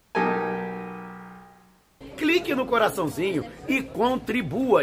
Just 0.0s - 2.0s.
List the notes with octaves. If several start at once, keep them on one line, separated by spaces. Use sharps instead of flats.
B1 D#4 G4 A4 A#4 G#5